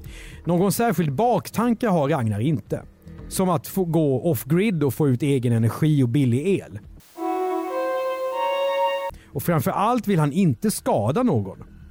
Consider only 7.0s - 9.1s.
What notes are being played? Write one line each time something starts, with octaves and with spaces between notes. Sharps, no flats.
E4 F#4
C5
C#5 A#5